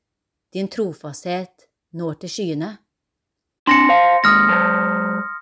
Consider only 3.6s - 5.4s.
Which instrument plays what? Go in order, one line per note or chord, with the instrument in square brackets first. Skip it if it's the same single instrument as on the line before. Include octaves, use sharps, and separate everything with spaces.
[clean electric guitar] C4 D4 [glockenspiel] C6 A#6 C#7
[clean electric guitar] C5 F5
[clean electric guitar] D#2 G#3 [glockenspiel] D#6 F6 A#6
[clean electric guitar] F#3 G#3 C5